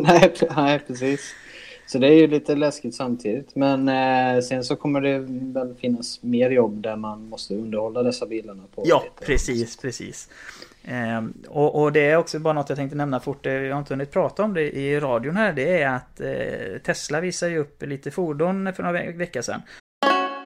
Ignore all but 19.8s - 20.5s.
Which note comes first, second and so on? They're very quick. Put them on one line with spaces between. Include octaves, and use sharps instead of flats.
C#4 C#5 F#4